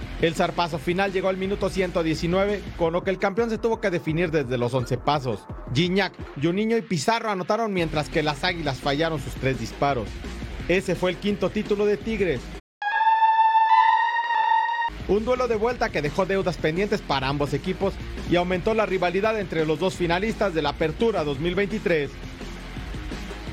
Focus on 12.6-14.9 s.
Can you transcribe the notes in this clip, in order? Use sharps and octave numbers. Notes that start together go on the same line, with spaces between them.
G#5
A5
B5
A#5
A#5
A5
A#5
A#5